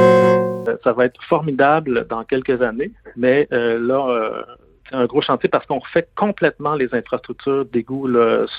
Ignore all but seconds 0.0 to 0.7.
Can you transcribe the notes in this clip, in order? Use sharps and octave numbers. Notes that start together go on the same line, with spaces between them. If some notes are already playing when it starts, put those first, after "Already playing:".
Already playing: A#2 F#3 C5